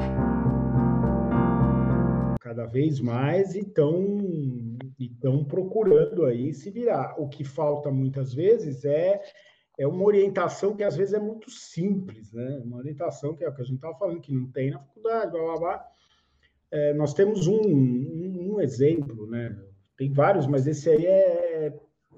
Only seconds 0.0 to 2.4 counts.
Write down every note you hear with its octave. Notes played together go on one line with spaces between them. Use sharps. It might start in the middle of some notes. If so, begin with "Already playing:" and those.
Already playing: C2
C3 F3 A#3
C2
C3 F3 A#3
C2
C3 F3 A#3
C2
C3 F3 A#3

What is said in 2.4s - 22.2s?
cada vez mais e estão procurando aí se virar. O que falta muitas vezes é é uma orientação que às vezes é muito simples, né? Uma orientação que é o que a gente estava falando, que não tem na faculdade, blá blá blá. É, nós temos um, um, um, exemplo, né? Tem vários, mas esse aí é,